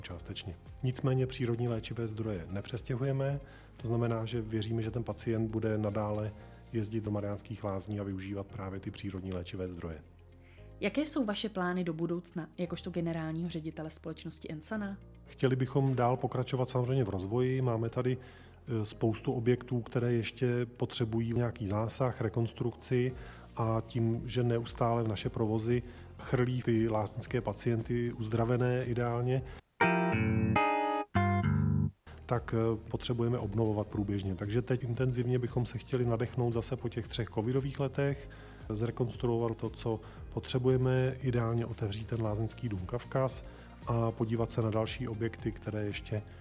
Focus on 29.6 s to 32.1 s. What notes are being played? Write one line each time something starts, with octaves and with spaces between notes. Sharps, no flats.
F3 E4 G4 A#4
B1 F#2 A2
D4 D#4 G#4
G2 F4
D2 G2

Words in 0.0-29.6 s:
částečně. Nicméně přírodní léčivé zdroje nepřestěhujeme, to znamená, že věříme, že ten pacient bude nadále jezdit do Mariánských lázní a využívat právě ty přírodní léčivé zdroje. Jaké jsou vaše plány do budoucna, jakožto generálního ředitele společnosti Ensana? Chtěli bychom dál pokračovat samozřejmě v rozvoji. Máme tady spoustu objektů, které ještě potřebují nějaký zásah, rekonstrukci a tím, že neustále v naše provozy chrlí ty lásnické pacienty uzdravené ideálně,